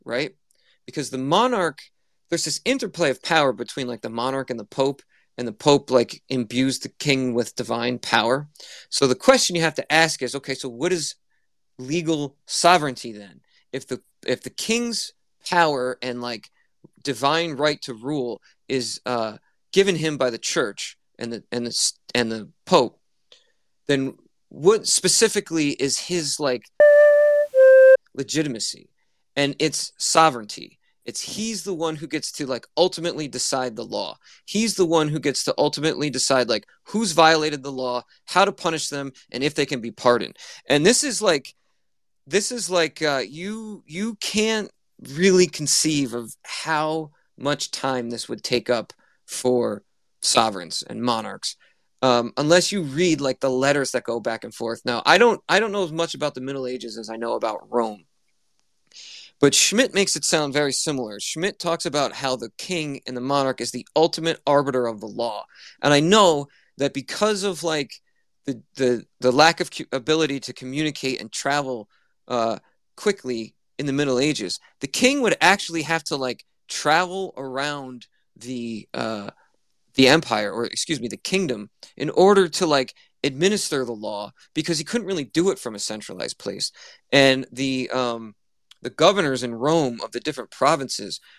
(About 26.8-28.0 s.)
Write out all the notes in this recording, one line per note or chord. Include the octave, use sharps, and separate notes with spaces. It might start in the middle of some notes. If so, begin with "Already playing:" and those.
Already playing: D5
C5